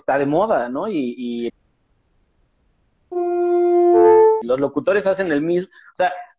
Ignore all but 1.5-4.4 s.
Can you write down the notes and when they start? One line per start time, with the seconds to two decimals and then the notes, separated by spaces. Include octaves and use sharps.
3.13 F4
3.93 A4